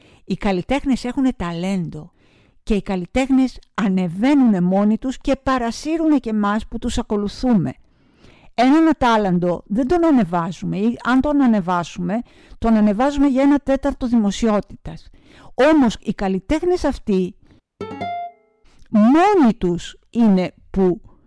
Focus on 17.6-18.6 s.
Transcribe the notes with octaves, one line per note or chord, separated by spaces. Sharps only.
A4
C#4
F5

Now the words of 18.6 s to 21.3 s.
μόνοι τους είναι που